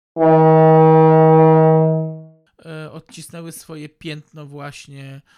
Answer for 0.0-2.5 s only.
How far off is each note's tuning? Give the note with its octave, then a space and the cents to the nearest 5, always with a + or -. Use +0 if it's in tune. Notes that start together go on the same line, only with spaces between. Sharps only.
D#3 +40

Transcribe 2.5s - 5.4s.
e, odcisnęły swoje piętno właśnie